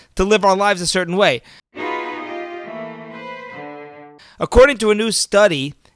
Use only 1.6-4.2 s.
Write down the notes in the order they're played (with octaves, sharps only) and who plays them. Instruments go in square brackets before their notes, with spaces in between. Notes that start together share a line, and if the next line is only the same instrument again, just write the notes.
[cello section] B3 D#4 F4 F#4 G#4 B4
F4 G4 D#5
E3 A3 A#3
B4 C5
D3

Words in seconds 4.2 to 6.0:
According to a new study,